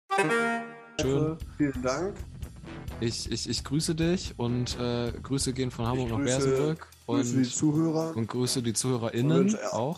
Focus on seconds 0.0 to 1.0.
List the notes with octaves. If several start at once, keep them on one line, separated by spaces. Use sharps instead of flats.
G4
G3
D#3
A#3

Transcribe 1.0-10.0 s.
schön. Vielen Dank. Ich, ich, ich grüße dich und äh, Grüße gehen von Hamburg nach Bersenbrück. Und, grüße die Zuhörer. Und grüße die ZuhörerInnen und wünsche, auch.